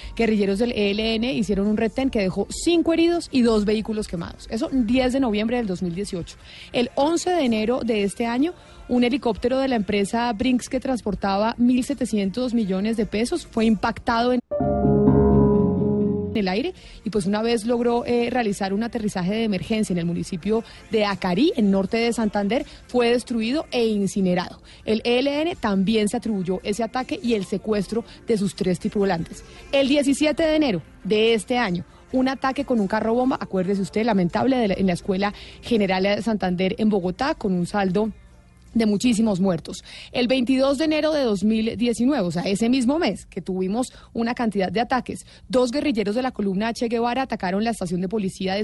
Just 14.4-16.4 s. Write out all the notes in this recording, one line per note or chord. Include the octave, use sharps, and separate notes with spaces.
D5
C#2 F5
C#3 G#3
C#2
C#3 G#3
F#2
C#3 G#3
F#2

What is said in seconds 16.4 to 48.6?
el aire y pues una vez logró eh, realizar un aterrizaje de emergencia en el municipio de Acarí, en norte de Santander, fue destruido e incinerado. El ELN también se atribuyó ese ataque y el secuestro de sus tres tripulantes. El 17 de enero de este año, un ataque con un carro bomba, acuérdese usted, lamentable, en la Escuela General de Santander en Bogotá, con un saldo de muchísimos muertos. El 22 de enero de 2019, o sea, ese mismo mes que tuvimos una cantidad de ataques, dos guerrilleros de la columna Che Guevara atacaron la estación de policía de